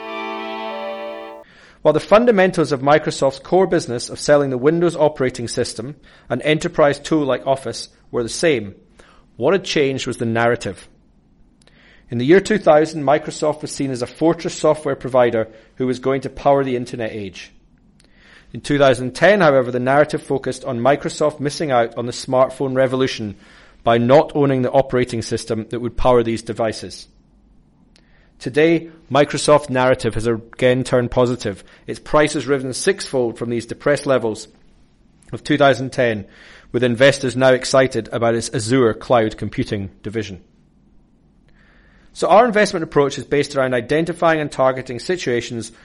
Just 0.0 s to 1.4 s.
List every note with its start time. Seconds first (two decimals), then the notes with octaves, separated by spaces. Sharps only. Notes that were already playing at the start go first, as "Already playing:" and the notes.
Already playing: A3 E4 G4
0.08 D6
0.39 E5
0.69 D5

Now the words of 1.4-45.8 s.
While the fundamentals of Microsoft's core business of selling the Windows operating system, an enterprise tool like Office, were the same, what had changed was the narrative. In the year 2000, Microsoft was seen as a fortress software provider who was going to power the internet age. In 2010, however, the narrative focused on Microsoft missing out on the smartphone revolution by not owning the operating system that would power these devices. Today, Microsoft's narrative has again turned positive. Its price has risen sixfold from these depressed levels of 2010, with investors now excited about its Azure cloud computing division. So our investment approach is based around identifying and targeting situations